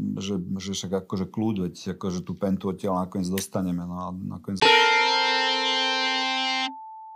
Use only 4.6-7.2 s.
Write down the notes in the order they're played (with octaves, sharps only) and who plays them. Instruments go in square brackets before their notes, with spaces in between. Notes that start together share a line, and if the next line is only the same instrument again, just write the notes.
[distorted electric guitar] C4 [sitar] A4 A#4 [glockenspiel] A5